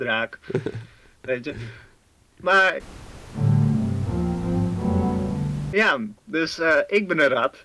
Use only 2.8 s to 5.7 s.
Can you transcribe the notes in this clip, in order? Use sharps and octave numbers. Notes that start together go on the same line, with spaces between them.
A2 D3 F#3 G3 A3 A#3
G2 C3
D#2 A#2 F3 A#3 C4
G#1 G2 F3 C4
F#1 F2 F#3 G3 A3 B3
B1 D3